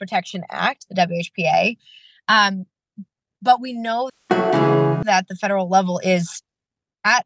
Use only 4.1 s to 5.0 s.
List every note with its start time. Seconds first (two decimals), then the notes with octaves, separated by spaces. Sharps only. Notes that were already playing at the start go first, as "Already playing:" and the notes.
4.31 F#3 A3 F#4
4.53 C#3 E3 G#3 G#4